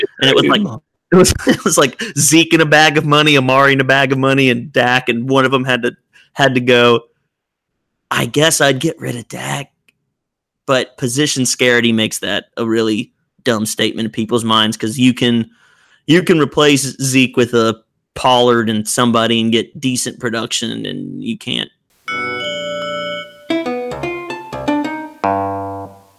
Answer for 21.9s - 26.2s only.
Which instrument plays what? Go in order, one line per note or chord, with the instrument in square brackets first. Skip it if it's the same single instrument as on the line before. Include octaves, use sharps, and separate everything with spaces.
[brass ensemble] C2 G2 B2 [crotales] E6 F#6 C#7
[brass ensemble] A#1 F2 D5 [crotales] F#7 G7
[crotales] E6
[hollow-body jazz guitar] E4
B3
C#2
F4
A5
C2
D4
D#4
[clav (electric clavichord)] G2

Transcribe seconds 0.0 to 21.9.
and it was like it was it was like Zeke in a bag of money, Amari in a bag of money, and Dak, and one of them had to had to go. I guess I'd get rid of Dak, but position scarcity makes that a really dumb statement in people's minds because you can you can replace Zeke with a Pollard and somebody and get decent production, and you can't